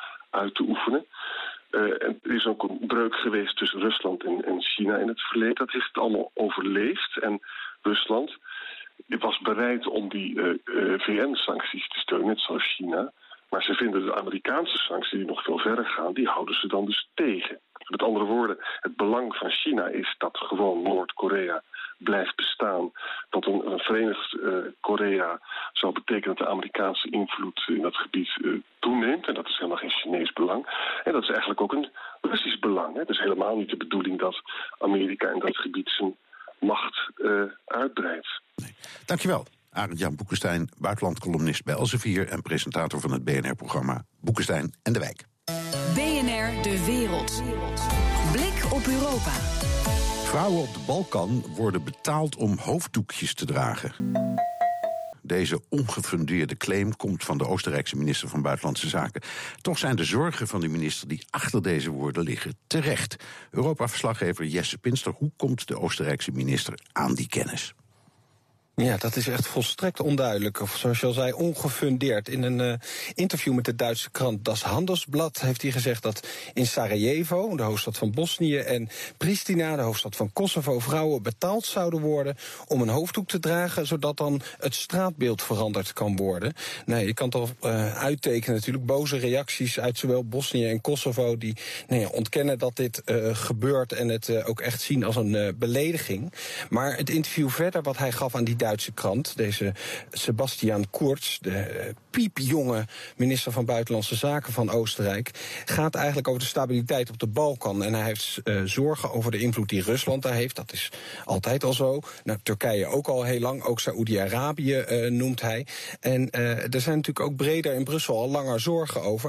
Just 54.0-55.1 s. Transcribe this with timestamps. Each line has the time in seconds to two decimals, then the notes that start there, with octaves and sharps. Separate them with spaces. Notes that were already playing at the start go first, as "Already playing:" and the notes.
Already playing: B2 G3 B3
54.15 E5
54.38 F5
54.61 F5
54.83 E5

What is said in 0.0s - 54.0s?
uit te oefenen. Uh, en er is ook een breuk geweest tussen Rusland en, en, China in het verleden. Dat heeft het allemaal overleefd. En Rusland was bereid om die uh, uh, VN-sancties te steunen, net zoals China. Maar ze vinden de Amerikaanse sancties die nog veel verder gaan, die houden ze dan dus tegen. Met andere woorden, het belang van China is dat gewoon Noord-Korea blijft bestaan. Dat een, Verenigd uh, Korea zou betekenen dat de Amerikaanse invloed in dat gebied toeneemt. En dat is helemaal geen Chinees belang. En dat is eigenlijk ook een Russisch belang. Het is helemaal niet de bedoeling dat Amerika in dat gebied zijn macht uitbreidt. Nee. Dankjewel. Arend-Jan Boekenstein, buitenlandcolumnist bij Elsevier... en presentator van het BNR-programma Boekenstein en de Wijk. BNR De Wereld. Blik op Europa. Vrouwen op de Balkan worden betaald om hoofddoekjes te dragen.